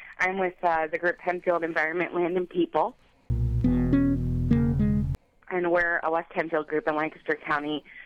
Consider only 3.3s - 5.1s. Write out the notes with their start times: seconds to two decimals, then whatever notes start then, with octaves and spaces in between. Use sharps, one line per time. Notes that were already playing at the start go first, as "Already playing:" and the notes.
Already playing: B1 A#2
3.64 E1 E2 B2 B3
3.93 C#4
4.50 E1 E2 C#3 A#3
4.79 G#3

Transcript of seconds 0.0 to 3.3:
I'm with uh, the group Hempfield Environment, Land, and People,